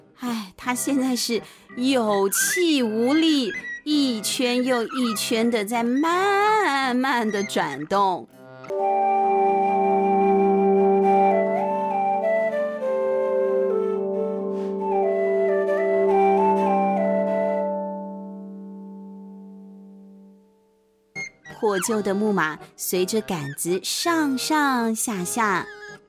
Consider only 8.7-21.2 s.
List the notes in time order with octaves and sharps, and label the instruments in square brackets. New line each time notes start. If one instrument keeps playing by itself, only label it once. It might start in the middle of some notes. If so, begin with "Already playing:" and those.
Already playing: [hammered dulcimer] D4 G4
[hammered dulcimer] A3 [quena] G5
[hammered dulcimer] G4
G2
E3
G2
A3
G2
E3
G2
A3
[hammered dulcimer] D3 [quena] G5
[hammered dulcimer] A3
[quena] E5
[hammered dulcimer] D3
[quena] A5
[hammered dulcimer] C4
[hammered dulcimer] D3 [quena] G5
[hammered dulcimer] A3
[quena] E5
[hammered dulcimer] D3
[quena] D5
[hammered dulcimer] C4
[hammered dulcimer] G4 [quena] C5
[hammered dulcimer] D3
G2
C4
[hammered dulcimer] G4 [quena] A4
[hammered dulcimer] D3
[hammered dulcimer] G2 [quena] A4
[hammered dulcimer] C4
A4
[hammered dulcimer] G3 [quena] A5
[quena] G5
[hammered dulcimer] G2 [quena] E5
[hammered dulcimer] E4
[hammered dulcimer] A4 [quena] D5
[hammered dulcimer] G3 [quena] D5
[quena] E5
[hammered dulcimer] G2
[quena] A5
[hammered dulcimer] E4 [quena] G5
[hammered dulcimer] D3 [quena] A5
[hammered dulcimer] C4 [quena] A5
[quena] G5
[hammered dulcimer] D3
[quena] E5
[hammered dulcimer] A4
[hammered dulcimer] D3 [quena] E5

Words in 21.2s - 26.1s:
破旧的木马随着杆子上上下下，